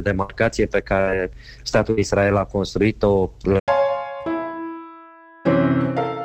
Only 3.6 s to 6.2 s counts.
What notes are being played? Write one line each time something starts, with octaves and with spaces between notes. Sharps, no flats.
C#5 F5 G#5 A5 C6
E4
F#2 C3 E3 C4 C#4
A4 A#4 F5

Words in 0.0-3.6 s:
demarcație pe care statul Israel a construit-o